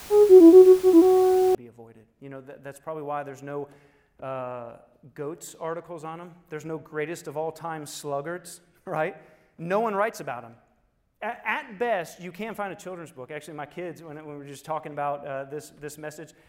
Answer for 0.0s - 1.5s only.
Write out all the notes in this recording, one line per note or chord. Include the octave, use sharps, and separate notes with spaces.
G#4
F#4
E4
F#4
F#4
F#4
E4
F#4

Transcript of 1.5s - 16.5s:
be avoided. You know, that, that's probably why there's no uh, goats articles on them. There's no greatest of all time sluggards, right? No one writes about them. at, at, best, you can find a children's book. Actually, my kids, when, when we were just talking about uh, this, this message,